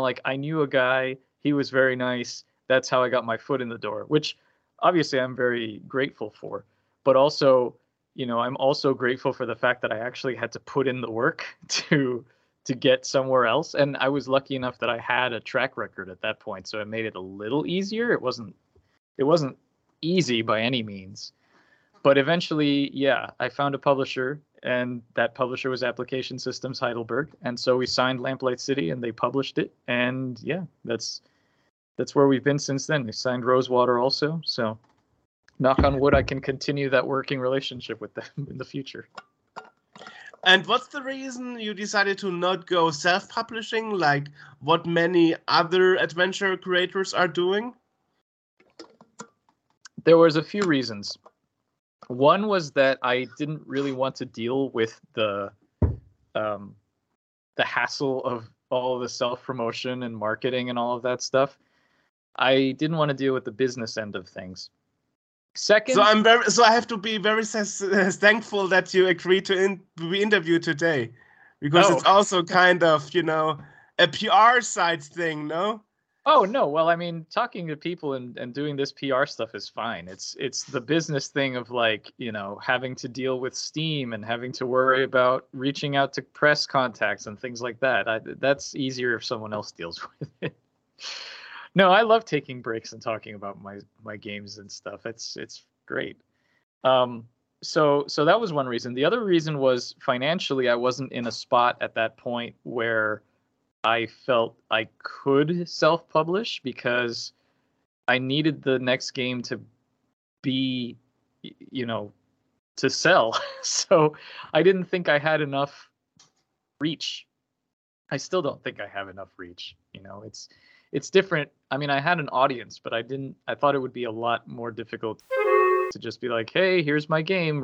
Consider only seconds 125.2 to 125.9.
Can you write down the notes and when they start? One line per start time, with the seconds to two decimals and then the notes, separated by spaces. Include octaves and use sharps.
125.30 C5
125.38 G#4
125.45 F#4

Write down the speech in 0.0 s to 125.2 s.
like I knew a guy he was very nice that's how I got my foot in the door which obviously I'm very grateful for. But also you know I'm also grateful for the fact that I actually had to put in the work to to get somewhere else and I was lucky enough that I had a track record at that point so it made it a little easier. It wasn't it wasn't easy by any means. But eventually yeah I found a publisher and that publisher was Application Systems Heidelberg. And so we signed Lamplight City and they published it. And yeah that's that's where we've been since then. They signed Rosewater also. So knock on wood I can continue that working relationship with them in the future. And what's the reason you decided to not go self-publishing like what many other adventure creators are doing? There was a few reasons. One was that I didn't really want to deal with the um, the hassle of all the self promotion and marketing and all of that stuff. I didn't want to deal with the business end of things. Second, So I'm very so I have to be very thankful that you agreed to, in, be interviewed today, because Oh. it's also kind of you know a PR side thing, no? Oh no, well I mean talking to people and, and doing this PR stuff is fine. It's it's the business thing of like, you know, having to deal with Steam and having to worry about reaching out to press contacts and things like that. I, that's easier if someone else deals with it. no, I love taking breaks and talking about my my games and stuff. It's it's great. Um so so that was one reason. The other reason was financially I wasn't in a spot at that point where I felt I could self publish because I needed the next game to be, you know, to sell. so I didn't think I had enough reach. I still don't think I have enough reach. You know, it's it's different. I mean, I had an audience, but I didn't. I thought it would be a lot more difficult